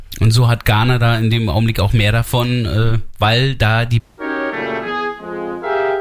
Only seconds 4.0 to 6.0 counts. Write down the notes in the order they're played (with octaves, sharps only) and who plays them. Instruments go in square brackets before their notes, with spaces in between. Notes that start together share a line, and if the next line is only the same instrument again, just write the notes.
[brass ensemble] C#4 D#4 F#4 G4 A#4 C#5
F#2 A#2 C#3 G3 A3
E2 G#4
F2 G#3
G4 G#4 A#4 E5 F5 G5